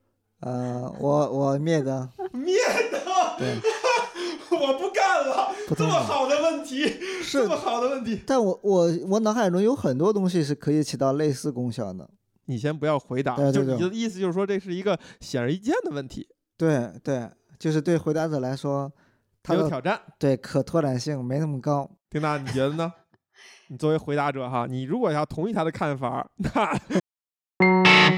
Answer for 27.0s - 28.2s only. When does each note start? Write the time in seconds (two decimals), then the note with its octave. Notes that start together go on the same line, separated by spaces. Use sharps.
27.60 F#3 A#5 C7
27.86 D#3 A4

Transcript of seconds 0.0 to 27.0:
呃，我我灭灯，灭灯，对，我不干了！不这么好的问题，是这么好的问题，但我我我脑海中有很多东西是可以起到类似功效的。你先不要回答，对对对就你的意思就是说这是一个显而易见的问题，对对，就是对回答者来说，他有挑战。对可拓展性没那么高。丁娜，你觉得呢？你作为回答者哈，你如果要同意他的看法，那